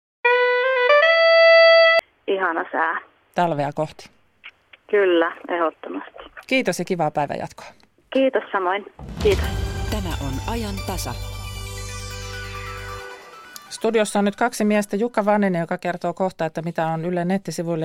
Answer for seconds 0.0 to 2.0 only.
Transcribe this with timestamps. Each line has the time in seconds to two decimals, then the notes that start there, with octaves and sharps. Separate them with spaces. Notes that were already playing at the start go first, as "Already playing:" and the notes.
0.25 B4
0.64 C5
0.76 B4
0.89 D5
1.02 E5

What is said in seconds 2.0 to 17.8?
ihana sää. Talvea kohti. Kyllä, ehdottomasti. Kiitos ja kivaa päivänjatkoa. Kiitos samoin. Kiitos. Tämä on ajan tasa. Studiossa on nyt kaksi miestä, Jukka Vanninen, joka kertoo kohta, että mitä on Yle nettisivuilla,